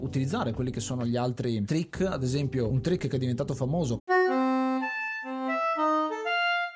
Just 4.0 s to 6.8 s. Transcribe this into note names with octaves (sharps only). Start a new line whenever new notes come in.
F#4
C4
A5
C4
E5
D#4
A4
F5